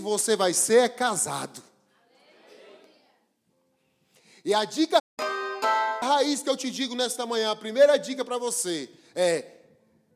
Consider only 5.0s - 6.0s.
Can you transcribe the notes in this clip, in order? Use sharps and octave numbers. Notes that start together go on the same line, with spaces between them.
G4 C5 D#5
A4 C5 E5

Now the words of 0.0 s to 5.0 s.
você vai ser é casado. E a dica